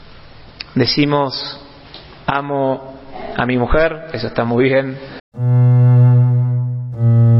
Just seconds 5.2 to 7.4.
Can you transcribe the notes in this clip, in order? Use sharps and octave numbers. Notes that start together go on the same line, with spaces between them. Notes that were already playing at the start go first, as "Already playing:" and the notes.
B2
A#2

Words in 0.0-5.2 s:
Decimos, amo a mi mujer, eso está muy bien,